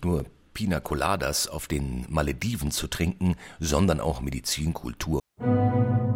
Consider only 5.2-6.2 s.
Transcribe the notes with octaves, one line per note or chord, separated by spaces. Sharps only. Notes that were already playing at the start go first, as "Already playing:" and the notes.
A1 G#2 B2 B3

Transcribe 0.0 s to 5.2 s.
nur Pina Coladas auf den Malediven zu trinken, sondern auch Medizin, Kultur